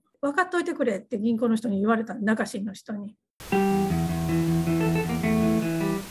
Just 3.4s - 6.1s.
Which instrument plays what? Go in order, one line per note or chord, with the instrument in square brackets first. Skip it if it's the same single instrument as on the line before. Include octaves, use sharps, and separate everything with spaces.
[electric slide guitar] G3 G4
E2
E2
E2
E3
E2
E3
A4
E2
A4
E2 A#3
E2 A3
E3
E3
G3